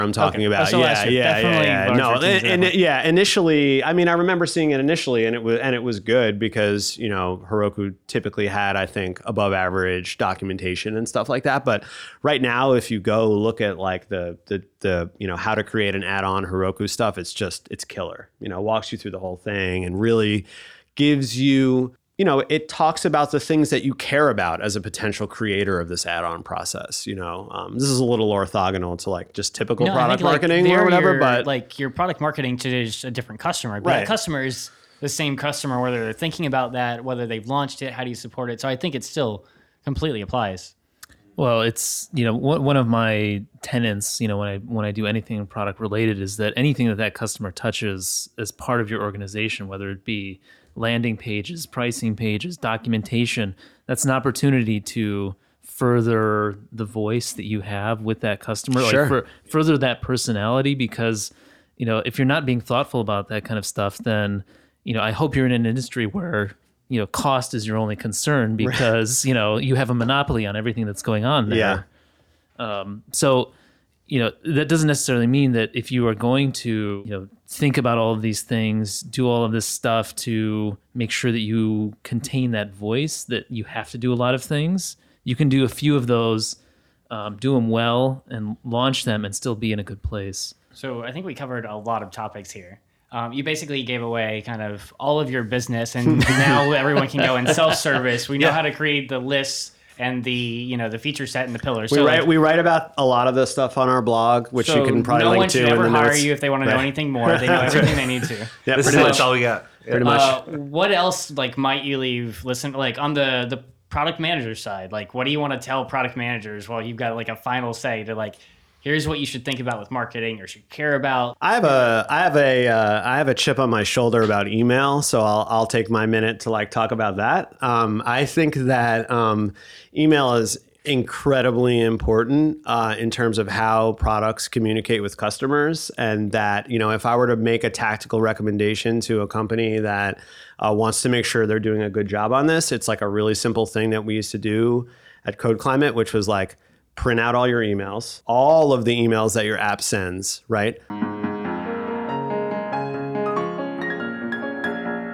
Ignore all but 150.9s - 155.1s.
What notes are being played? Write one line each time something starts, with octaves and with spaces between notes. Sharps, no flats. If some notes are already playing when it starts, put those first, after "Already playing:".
Already playing: G#2
G#2
G#2
F2
A#3
A#3
C#3 A#5
G#3
G#3
C#3 G#5
C#3
G#3
D#6
F3 C#6
C#4
F3 A#6
G#6
A#2 F6
A#2
G#6
C#4
A#1 G#6
A#1